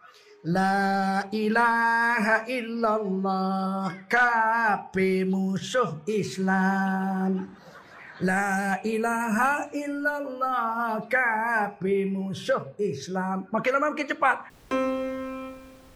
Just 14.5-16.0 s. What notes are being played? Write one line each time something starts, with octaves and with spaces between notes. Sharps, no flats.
C4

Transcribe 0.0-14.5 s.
La ilaha illallah kape musuh Islam La ilaha illallah kape musuh Islam. Makin lama makin cepat.